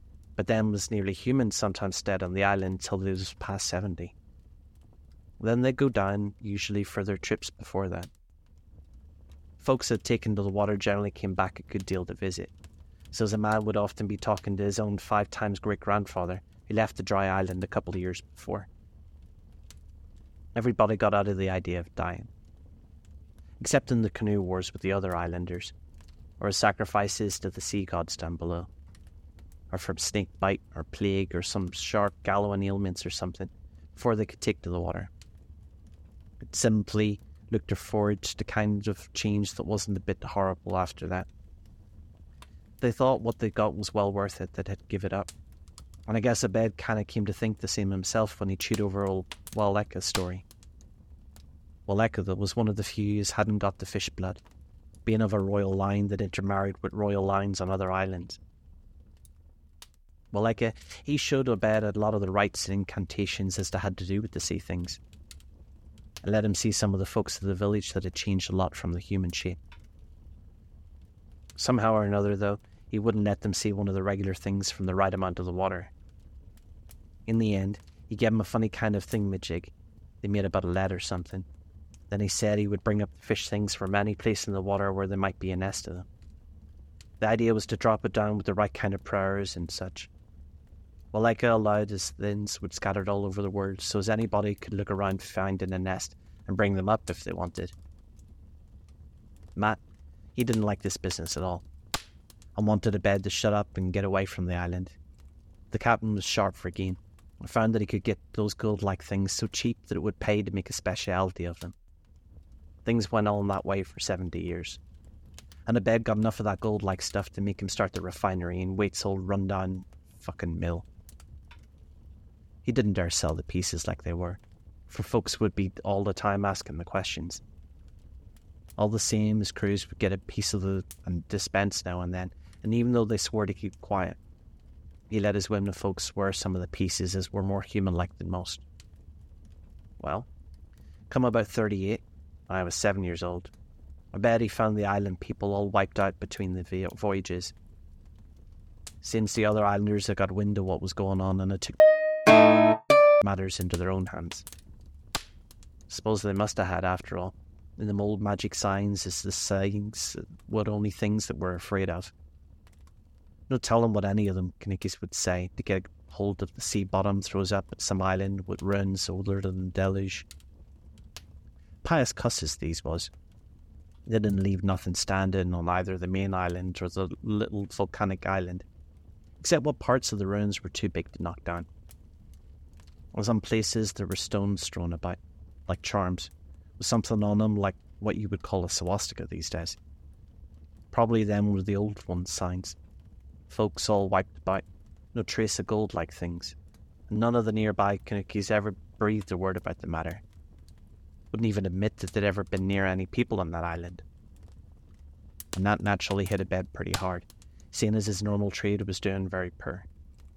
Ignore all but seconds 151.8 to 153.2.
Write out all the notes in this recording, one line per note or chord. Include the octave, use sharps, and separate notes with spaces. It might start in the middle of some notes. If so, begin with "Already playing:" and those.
Already playing: D#5
A2 A3 D#4
D5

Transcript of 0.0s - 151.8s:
but them was nearly human sometimes stayed on the island till they was past seventy. Then they'd go down, usually for their trips before that. Folks that taken to the water generally came back a good deal to visit. So man would often be talking to his own five times great grandfather, who left the dry island a couple of years before. Everybody got out of the idea of dying. Except in the canoe wars with the other islanders, or as sacrifices to the sea gods down below, or from snake bite or plague or some sharp Gallowing ailments or something, before they could take to the water. It simply looked to the kind of change that wasn't a bit horrible after that. They thought what they got was well worth it that had give it up. And I guess Obed kind of came to think the same himself when he chewed over old Walakea's story. Walakea that was one of the few who hadn't got the fish blood, being of a royal line that intermarried with royal lines on other islands. Walakea, he showed Obed a lot of the rites and incantations as to had to do with the sea things. And let him see some of the folks of the village that had changed a lot from the human shape. Somehow or another, though, he wouldn't let them see one of the regular things from the right amount of the water. In the end, he gave him a funny kind of thingamajig. They made about a lead or something. Then he said he would bring up the fish things from any place in the water where there might be a nest of them. The idea was to drop it down with the right kind of prayers and such. Walakea allowed his things would scattered all over the world so as anybody could look around finding a nest and bring them up if they wanted. Matt, he didn't like this business at all and wanted Obed to shut up and get away from the island. The captain was sharp for gain and found that he could get those gold like things so cheap that it would pay to make a speciality of them. Things went on that way for 70 years. And Obed got enough of that gold like stuff to make him start the refinery in Waite's old rundown fulling mill. He didn't dare sell the pieces like they were, for folks would be all the time asking the questions. All the same, his crews would get a piece of the and dispense now and then, and even though they swore to keep quiet, he let his women folks swear some of the pieces as were more human like than most. Well, come about 38, I was seven years old. I bet he found the island people all wiped out between the voyages. Since the other islanders had got wind of what was going on and had took